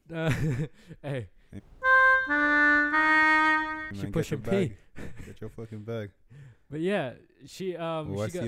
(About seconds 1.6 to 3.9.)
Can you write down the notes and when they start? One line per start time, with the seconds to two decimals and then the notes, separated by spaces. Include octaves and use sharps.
1.84 C5
2.29 D4
2.93 D#4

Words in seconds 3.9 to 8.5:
man, get pushing your bag. Get your fucking bag. but yeah, she um oh, I she see